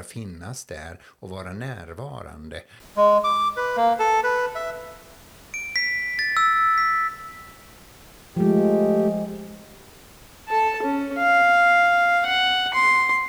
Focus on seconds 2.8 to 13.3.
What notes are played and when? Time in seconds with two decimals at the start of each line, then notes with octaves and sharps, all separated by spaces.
2.97 G#3
3.24 D6
3.57 B4
3.77 A#3
3.99 A4
4.24 B4
4.55 E5
5.54 D7
5.76 B6
6.19 A6
6.37 E6
6.78 B6
8.36 F3 G#3 A3 G4
10.48 A4 A5
10.82 C#4
11.18 F5
12.26 F#5
12.74 C6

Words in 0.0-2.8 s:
finnas där och vara närvarande.